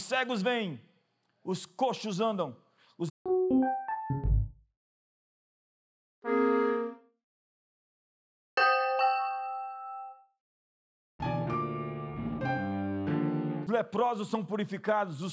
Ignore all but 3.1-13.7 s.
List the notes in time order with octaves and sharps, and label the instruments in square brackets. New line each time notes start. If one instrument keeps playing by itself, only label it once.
[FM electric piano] F#4
C4
G5
A5
C#3
G#1
[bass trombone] A#3 [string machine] C4 [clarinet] G#4
[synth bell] C5 G5 D#6 G6
G5 E6
[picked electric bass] D2 B2 E3 [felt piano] D5 G#5 A5
[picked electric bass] D2 [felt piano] A#2 D6
[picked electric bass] A1 D2 A#3
[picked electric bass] C3 A3 C#4 [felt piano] C5 G5
[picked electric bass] G2
[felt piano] D3 F3 [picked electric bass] D#3 A#3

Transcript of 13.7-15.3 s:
leprosos são purificados, os